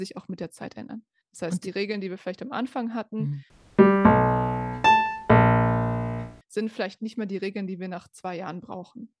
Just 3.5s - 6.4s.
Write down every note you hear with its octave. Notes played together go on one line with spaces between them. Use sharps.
G3
B1
A5
A#1